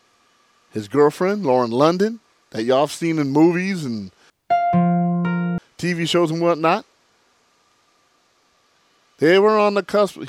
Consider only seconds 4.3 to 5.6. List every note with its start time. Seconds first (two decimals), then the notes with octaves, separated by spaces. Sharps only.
4.50 F5
4.73 F3
5.25 A#4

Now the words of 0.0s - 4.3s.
His girlfriend, Lauren London, that y'all have seen in movies and